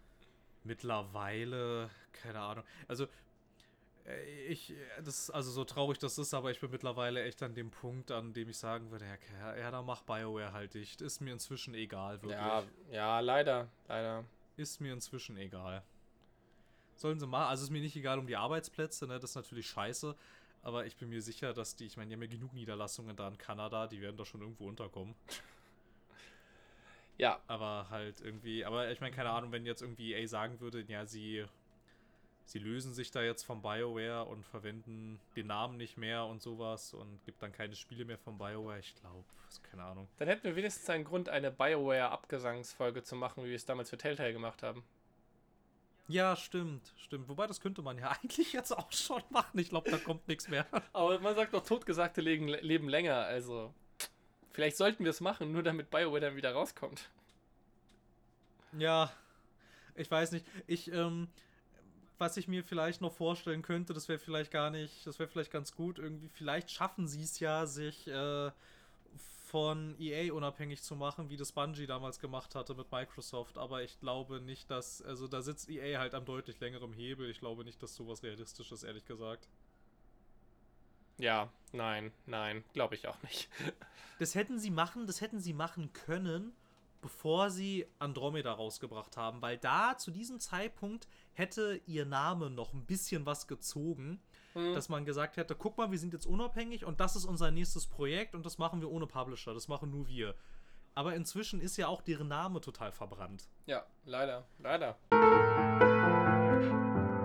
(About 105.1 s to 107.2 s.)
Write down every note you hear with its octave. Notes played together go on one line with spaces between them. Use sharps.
A3 A#4
A4
A2 A#4
A2
A3 B4
F3
A2
C4
A3
G2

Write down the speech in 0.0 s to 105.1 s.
mittlerweile, keine Ahnung. Also, ich, äh, das ist also so traurig das ist, aber ich bin mittlerweile echt an dem Punkt, an dem ich sagen würde, ja, ja, da mach BioWare halt dicht. Ist mir inzwischen egal, wirklich. Ja, ja, leider, leider. Ist mir inzwischen egal. Sollen sie mal, also ist mir nicht egal um die Arbeitsplätze, ne, das ist natürlich scheiße, aber ich bin mir sicher, dass die, ich meine, die haben ja genug Niederlassungen da in Kanada, die werden da schon irgendwo unterkommen. Ja, Aber halt irgendwie, aber ich meine, keine Ahnung, wenn jetzt irgendwie EA sagen würde, ja, sie, sie lösen sich da jetzt vom BioWare und verwenden den Namen nicht mehr und sowas und gibt dann keine Spiele mehr vom BioWare, ich glaube, keine Ahnung. dann hätten wir wenigstens einen Grund, eine BioWare-Abgesangsfolge zu machen, wie wir es damals für Telltale gemacht haben. Ja, stimmt, stimmt. Wobei, das könnte man ja eigentlich jetzt auch schon machen. Ich glaube, da kommt nichts mehr. Aber man sagt doch, Totgesagte legen, leben länger, also vielleicht sollten wir es machen, nur damit BioWare dann wieder rauskommt. Ja, ich weiß nicht. Ich, ähm, was ich mir vielleicht noch vorstellen könnte, das wäre vielleicht gar nicht, das wäre vielleicht ganz gut. Irgendwie, vielleicht schaffen sie es ja, sich äh, von EA unabhängig zu machen, wie das Bungie damals gemacht hatte mit Microsoft. Aber ich glaube nicht, dass, also da sitzt EA halt am deutlich längerem Hebel. Ich glaube nicht, dass sowas realistisch ist, ehrlich gesagt. Ja, nein, nein, glaube ich auch nicht. Das hätten sie machen, das hätten sie machen können, bevor sie Andromeda rausgebracht haben, weil da zu diesem Zeitpunkt hätte ihr Name noch ein bisschen was gezogen, mhm. dass man gesagt hätte, guck mal, wir sind jetzt unabhängig und das ist unser nächstes Projekt und das machen wir ohne Publisher, das machen nur wir. Aber inzwischen ist ja auch deren Name total verbrannt. Ja, leider, leider.